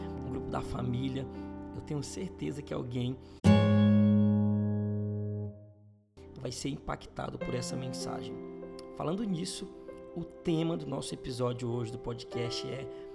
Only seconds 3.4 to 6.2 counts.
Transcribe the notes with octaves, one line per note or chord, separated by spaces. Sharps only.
G#2 G#3 C#5